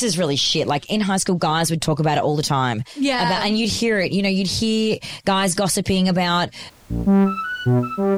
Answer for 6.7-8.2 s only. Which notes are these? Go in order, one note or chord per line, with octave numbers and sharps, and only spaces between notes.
A#1
G3
E6
F#6
B2
E6
G3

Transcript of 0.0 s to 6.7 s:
is really shit. Like in high school, guys would talk about it all the time. Yeah. About, and you'd hear it. You know, you'd hear guys gossiping about